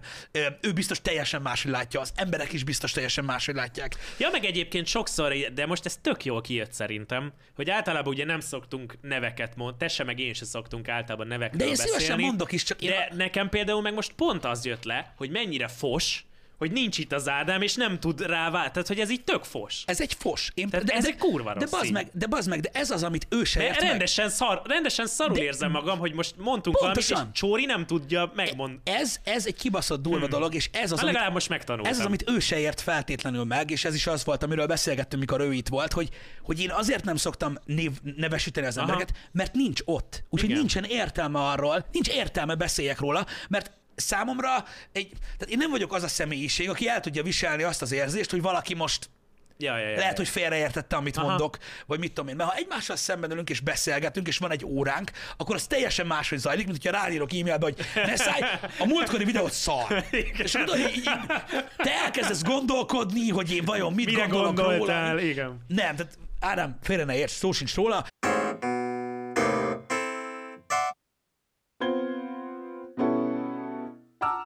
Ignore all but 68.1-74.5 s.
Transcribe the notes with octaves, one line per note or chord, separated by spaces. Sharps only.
A1 G#2 C4 C#4 G5 A5
B2
D#2 A2 C3 D#4 B4 C6
C4 E4 A4
D5 E5 F#5 C6
B3 C4 F4 C5 G#6 G7
B2 G3 B3 C#4 E4 A4
F#5 A5 A#5 D6 E6 F6